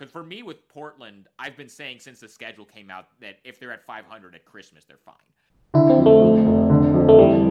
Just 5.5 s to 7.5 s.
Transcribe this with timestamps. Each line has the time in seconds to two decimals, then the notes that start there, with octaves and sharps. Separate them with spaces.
5.74 D3 E4
5.90 C4
5.98 F2
6.06 A3
6.22 F2
6.46 F1
6.70 D3
6.94 F2
7.09 A3
7.19 E3 G3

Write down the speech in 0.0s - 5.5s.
Because for me with Portland, I've been saying since the schedule came out that if they're at 500 at Christmas, they're fine.